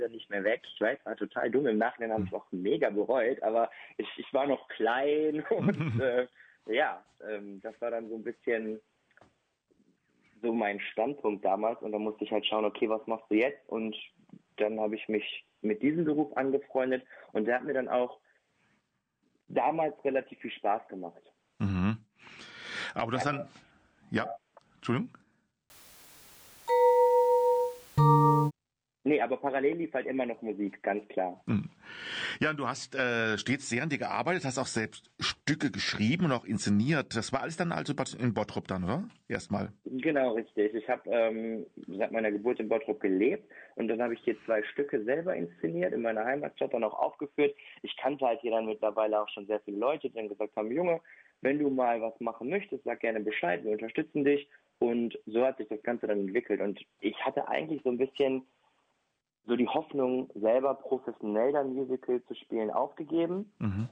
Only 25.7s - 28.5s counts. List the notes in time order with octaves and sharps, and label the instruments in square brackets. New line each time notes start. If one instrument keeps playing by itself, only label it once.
[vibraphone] B4 A#5
[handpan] D3 [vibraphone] A#4 A#5 D6